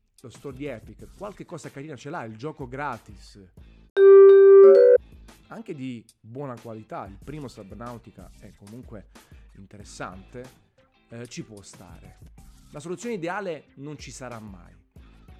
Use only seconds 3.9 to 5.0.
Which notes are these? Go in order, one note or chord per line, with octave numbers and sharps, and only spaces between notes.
G4
G4
C#5
B4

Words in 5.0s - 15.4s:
anche di buona qualità, il primo Subnautica è comunque interessante, eh, ci può stare. La soluzione ideale non ci sarà mai.